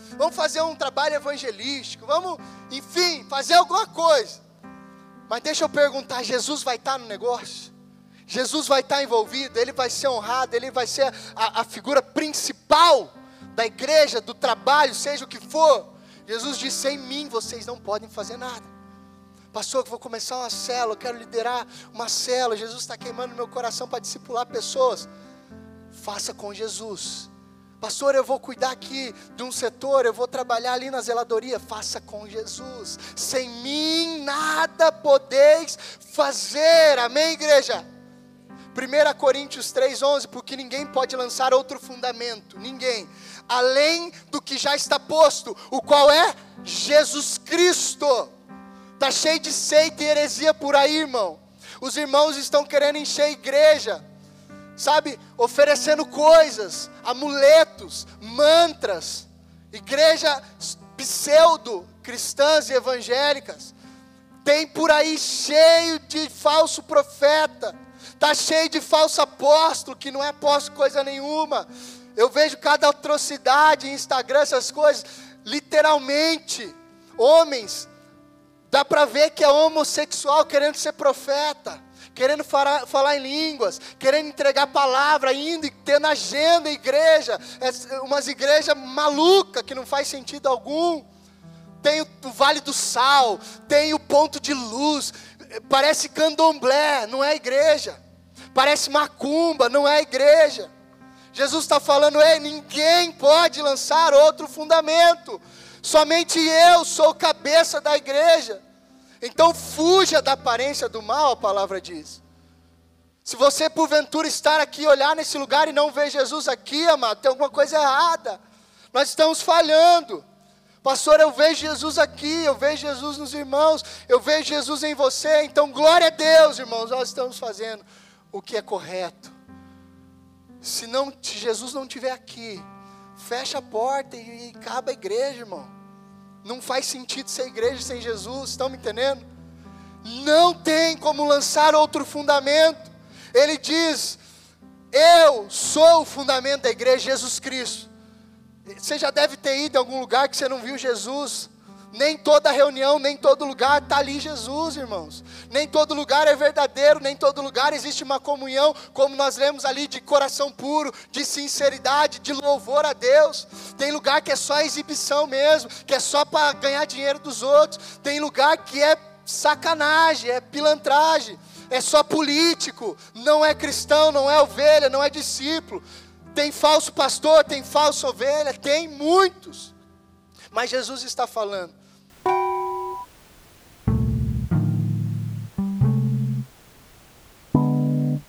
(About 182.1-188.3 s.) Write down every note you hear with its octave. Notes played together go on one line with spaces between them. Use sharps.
F#4 F#5 G5 B5
D#1 C2 A#2 A3
A2 D3 D#3 F3
G3
C3 G#3 A3
D3 G#3 B3